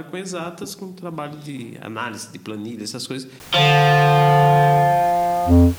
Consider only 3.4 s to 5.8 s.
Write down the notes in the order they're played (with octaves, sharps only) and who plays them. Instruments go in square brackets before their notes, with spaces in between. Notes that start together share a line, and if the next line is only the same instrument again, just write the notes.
[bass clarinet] D3 [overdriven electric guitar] F3
[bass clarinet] F2